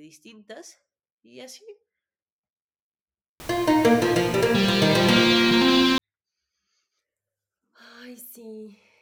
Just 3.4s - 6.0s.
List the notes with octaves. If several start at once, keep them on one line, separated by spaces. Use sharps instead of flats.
F4
D#4
A#3
F3
F3
G3
A#3
G3
F3
D#3
F3
F3 A#3
A#3
C4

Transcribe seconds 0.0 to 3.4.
distintas y así.